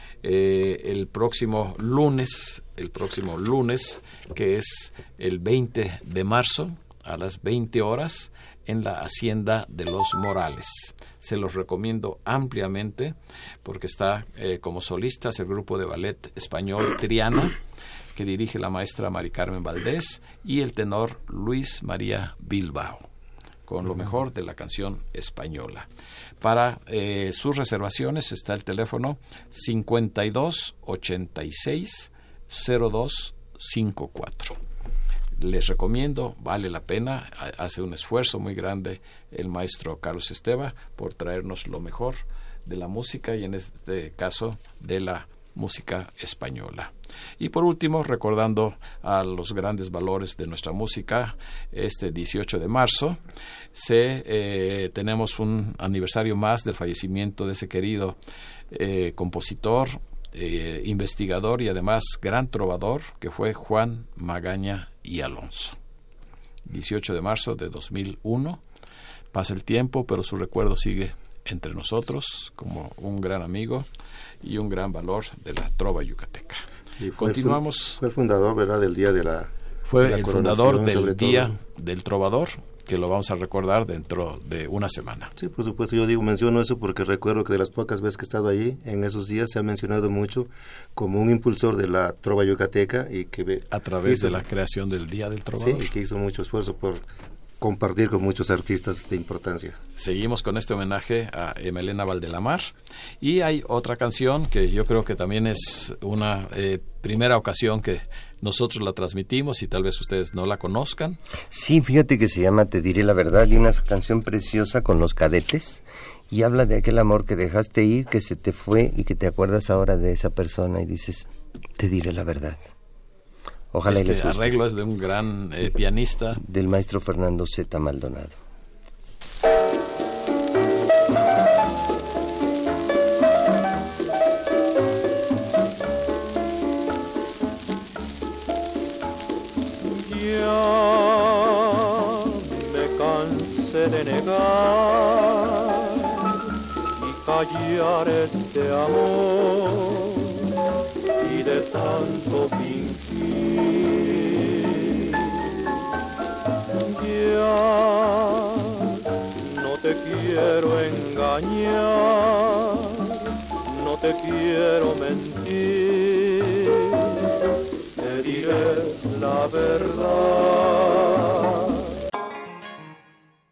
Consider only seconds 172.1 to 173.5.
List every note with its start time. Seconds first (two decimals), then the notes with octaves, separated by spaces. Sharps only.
172.13 G#3 A#3
172.30 C#4 F4
172.46 F3
172.62 G#3 F4 C#5
172.78 D#3